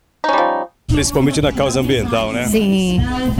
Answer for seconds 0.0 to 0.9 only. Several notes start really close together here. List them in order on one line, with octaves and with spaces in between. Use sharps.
D#4 C#4 G3 F3